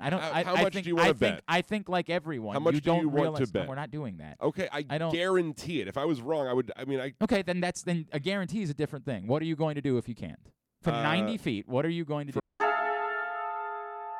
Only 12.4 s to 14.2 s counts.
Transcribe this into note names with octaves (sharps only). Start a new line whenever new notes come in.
G#4 A4 E5 F5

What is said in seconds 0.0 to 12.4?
I don't. How- I, how I much think, do you wanna I think, bet? I think like everyone. How much you do don't you want to realize, no, bet? we're not doing that. Okay, I, I don't- guarantee it. If I was wrong, I would. I mean, I Okay, then that's then a guarantee is a different thing. What are you going to do if you can't? From Uh, 90 feet, what are you going to do?